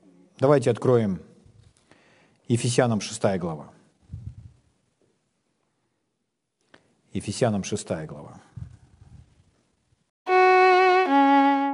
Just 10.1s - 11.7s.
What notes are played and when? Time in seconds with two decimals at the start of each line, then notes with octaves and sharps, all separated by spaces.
10.30 F#4
11.09 C#4